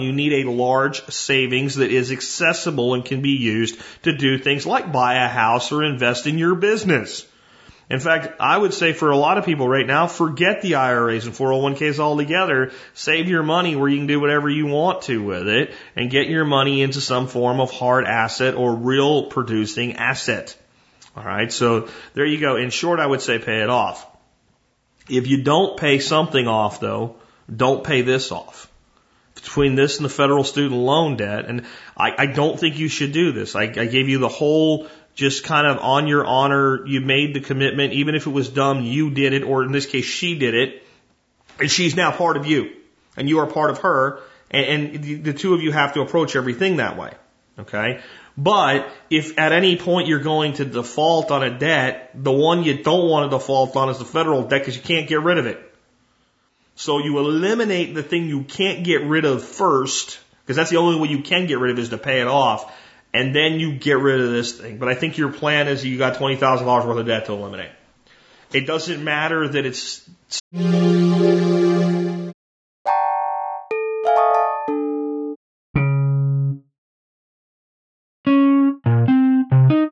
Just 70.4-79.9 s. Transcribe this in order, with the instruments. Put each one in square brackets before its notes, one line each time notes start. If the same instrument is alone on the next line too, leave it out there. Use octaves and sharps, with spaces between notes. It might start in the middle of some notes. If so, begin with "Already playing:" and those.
[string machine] F3 F4 G4 G#4 D5
[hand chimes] D5 F#5 G5 A5 A#5 C#6
A4
A4 E5 F5 G#5
D#5 A5 C#6 D#6
D5 A5
D4 A4
[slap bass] C#3
[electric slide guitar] C#4
A#2
C4
C3
D#4